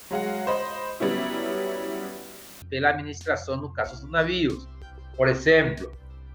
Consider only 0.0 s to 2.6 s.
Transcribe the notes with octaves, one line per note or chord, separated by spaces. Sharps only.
F#3 G#3 F5 F#5
C5 D#5 B5
F#3 G3 B3 C#4 E4